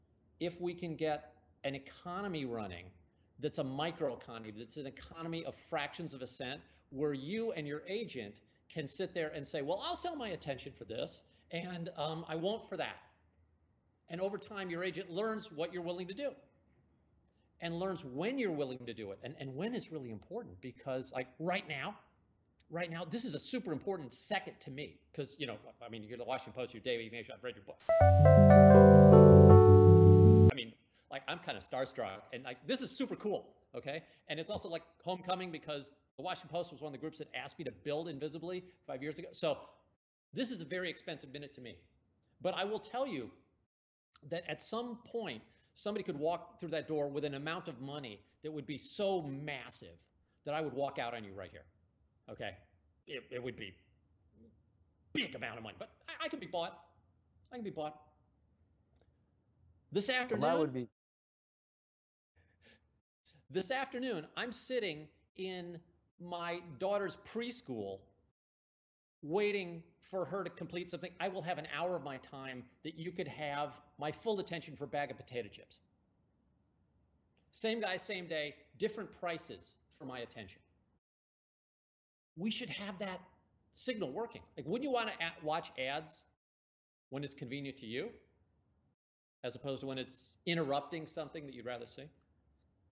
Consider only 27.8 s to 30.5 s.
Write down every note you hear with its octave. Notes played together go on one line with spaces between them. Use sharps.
E5
F#2 D5 F#5
D3
C5 E5
G3
D5 F#5
G3
C5
G3 G4 B4
D3
D3 F#4 A4
F#2
G2 F#4 A4
G2
E3
G2
A3